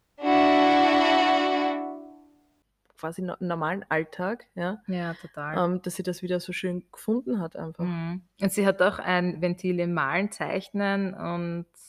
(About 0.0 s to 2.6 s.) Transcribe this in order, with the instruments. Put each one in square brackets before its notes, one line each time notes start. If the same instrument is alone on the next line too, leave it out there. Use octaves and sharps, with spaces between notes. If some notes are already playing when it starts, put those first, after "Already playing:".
[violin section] D4 E4 F#4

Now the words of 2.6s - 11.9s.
quasi no normalen Alltag, ja, Ja, total. ähm, dass sie das wieder so schön gefunden hat einfach. Mhm. Und sie hat auch ein Ventil im Malen, Zeichnen und,